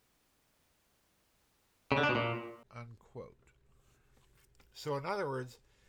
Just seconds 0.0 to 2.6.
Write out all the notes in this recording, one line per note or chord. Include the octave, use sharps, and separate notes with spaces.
C#3
D3
D4
B2
A#2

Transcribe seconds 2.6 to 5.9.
Unquote. So, in other words,